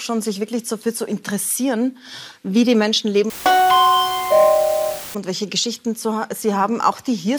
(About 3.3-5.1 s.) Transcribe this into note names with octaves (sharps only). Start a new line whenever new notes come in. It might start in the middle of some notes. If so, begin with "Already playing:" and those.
F#4
C6
D5 D#5 G5